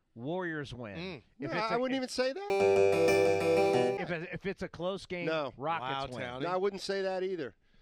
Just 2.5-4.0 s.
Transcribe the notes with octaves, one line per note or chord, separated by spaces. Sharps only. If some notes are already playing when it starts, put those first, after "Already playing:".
Already playing: G3
G2
G2
E3
G2 D5
G2
E3
G3
B2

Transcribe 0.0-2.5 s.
Warriors win. Mm. If No, it's I a- wouldn't even say that.